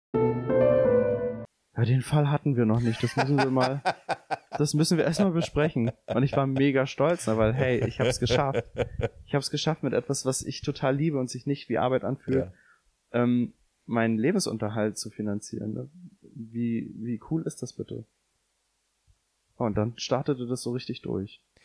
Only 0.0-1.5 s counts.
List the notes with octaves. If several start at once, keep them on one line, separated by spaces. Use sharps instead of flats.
B2 A4
B2 C5
D5
C5
A2 B4